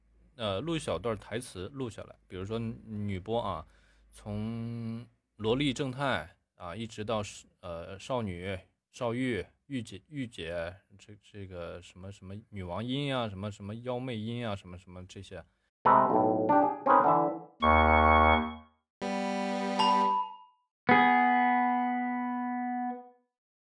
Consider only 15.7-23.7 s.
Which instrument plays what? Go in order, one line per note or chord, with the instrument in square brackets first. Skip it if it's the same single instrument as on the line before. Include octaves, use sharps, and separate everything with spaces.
[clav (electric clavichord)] C3 G#3 A3 A4 B4 A#5
B1 A2
D4 G4
G#4
C4 C#4 D#4 G#4 A#4 B4
D3 E3 E5
[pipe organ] D#2 C#6
[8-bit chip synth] G3 B3
[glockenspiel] A5 B5
[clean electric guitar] B3 G#4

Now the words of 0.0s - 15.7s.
呃，录一小段台词录下来，比如说女播啊，从萝莉正太啊，一直到呃少女、少玉、御姐、御姐，这这个什么什么女王音啊，什么什么妖媚音啊，什么什么这些，